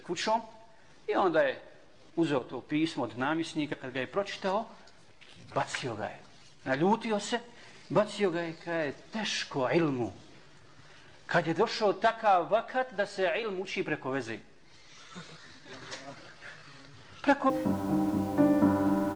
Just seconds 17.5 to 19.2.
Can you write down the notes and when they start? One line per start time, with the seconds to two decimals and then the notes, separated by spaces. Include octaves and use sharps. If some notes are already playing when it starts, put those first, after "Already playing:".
Already playing: D#3 C4
17.65 G2
17.90 D#3
18.13 G2
18.38 D#3 D4
18.62 G2
18.86 D#3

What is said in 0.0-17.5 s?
kućom i onda je uzeo to pismo od namjesnika, kad ga je pročitao, bacio ga je naljutio se, bacio ga i kaj teško ilmu. Kad je došao takav vakat da se ilm uči preko veze. Preko